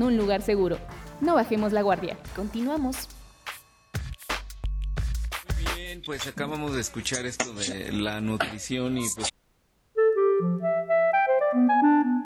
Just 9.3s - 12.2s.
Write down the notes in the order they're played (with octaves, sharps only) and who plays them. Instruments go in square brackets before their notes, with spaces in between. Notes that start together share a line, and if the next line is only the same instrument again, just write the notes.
[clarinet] A4
G4
F3
E5
E5
G5
C5
D5
B3
G#5
D4
B3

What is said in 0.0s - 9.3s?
un lugar seguro. No bajemos la guardia. Continuamos pues acabamos de escuchar esto de la nutrición y pues